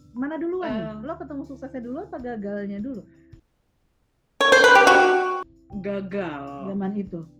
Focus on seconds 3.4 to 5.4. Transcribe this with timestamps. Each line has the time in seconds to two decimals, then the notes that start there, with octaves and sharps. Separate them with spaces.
4.41 C#5
4.52 C5
4.64 B4
4.75 G4
4.87 F#4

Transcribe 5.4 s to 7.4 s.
gagal Zaman itu.